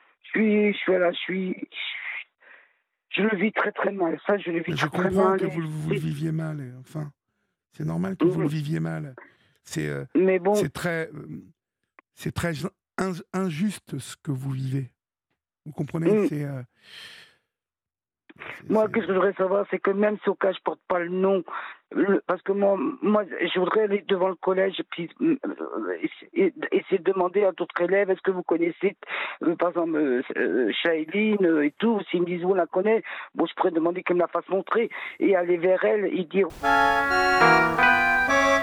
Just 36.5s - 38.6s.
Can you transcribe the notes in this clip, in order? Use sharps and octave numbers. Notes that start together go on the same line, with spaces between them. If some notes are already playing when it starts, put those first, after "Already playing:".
C#4 A4 F5 G#5
F#4 F6
E3 A#3 A#4
B3 F4 B4 G5
C#4 C#5 E5 D6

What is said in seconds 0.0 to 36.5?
je suis. Je suis là, je suis. Je le vis très très mal. Ça, je le vis je très, comprends que vous, vous, le viviez mal. enfin, c'est normal que vous le viviez mal. C'est. Euh, mais bon. C'est très. Euh, c'est très injuste ce que vous vivez. Vous comprenez? Mm. C'est. Moi, ce que je voudrais savoir, c'est que même si au cas je porte pas le nom, parce que moi, moi, je voudrais aller devant le collège puis euh, essayer de demander à d'autres élèves, est-ce que vous connaissez, euh, par exemple, euh, Shailene et tout, s'ils me disent, on la connaît, bon, je pourrais demander qu'elle me la fasse montrer et aller vers elle et dire,